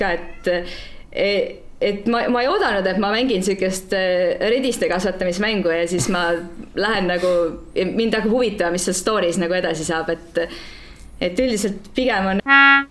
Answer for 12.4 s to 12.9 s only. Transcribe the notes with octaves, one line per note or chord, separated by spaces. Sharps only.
C#4